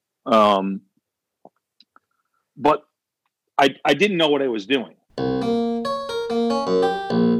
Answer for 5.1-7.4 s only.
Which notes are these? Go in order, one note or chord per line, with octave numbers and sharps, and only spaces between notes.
C2
A#3
C#5
A#4
A#3
C#4
F#2
G4
A#1